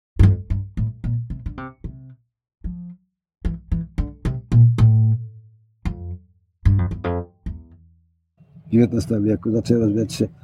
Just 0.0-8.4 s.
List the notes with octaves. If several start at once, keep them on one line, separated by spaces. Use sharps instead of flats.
G2
F2
G2
A2
A#2
C3
D3
C3
C3
F3
E3
E3
D3
C3
A#2
A2
F2
G2
F2
E2
F2
E2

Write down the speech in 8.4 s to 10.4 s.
XIX wieku zaczęły rozwijać się